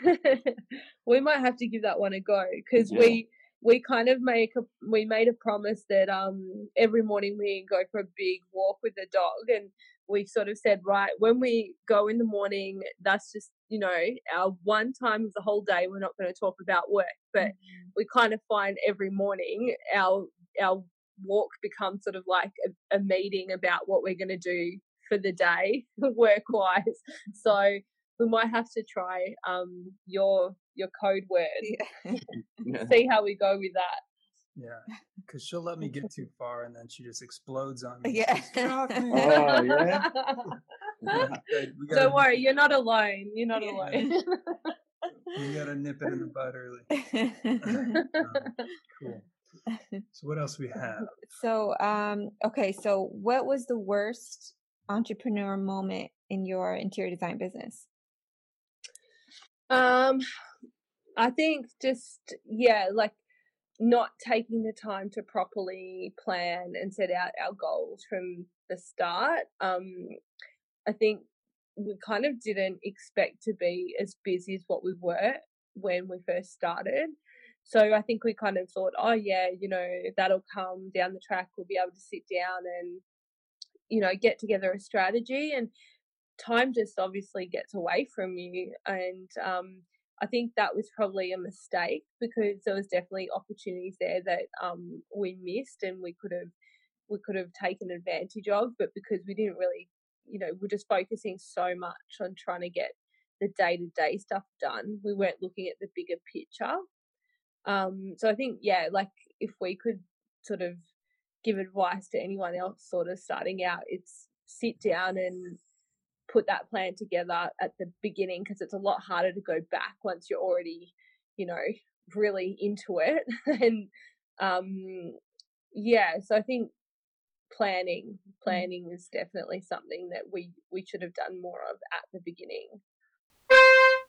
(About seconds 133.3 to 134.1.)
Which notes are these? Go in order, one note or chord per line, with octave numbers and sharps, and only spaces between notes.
C5